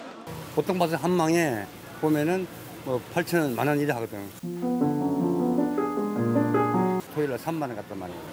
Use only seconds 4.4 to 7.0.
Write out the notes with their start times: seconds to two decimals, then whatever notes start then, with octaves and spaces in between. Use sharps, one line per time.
4.43 F3
4.62 B3
4.81 D3
5.01 F#2
5.20 F3
5.40 B3
5.58 D4
5.78 G#4
5.97 G#3
6.16 A#2
6.35 D4
6.54 G#4
6.74 F#3